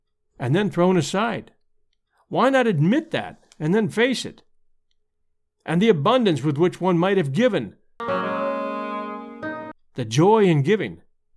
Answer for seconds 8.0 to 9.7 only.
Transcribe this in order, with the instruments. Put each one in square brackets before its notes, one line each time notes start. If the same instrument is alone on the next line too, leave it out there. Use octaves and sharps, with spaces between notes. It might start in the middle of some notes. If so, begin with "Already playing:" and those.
Already playing: [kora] A#3
[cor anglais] F#3 [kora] C#4
[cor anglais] G#3
[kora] D#4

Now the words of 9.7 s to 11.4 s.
the joy in giving,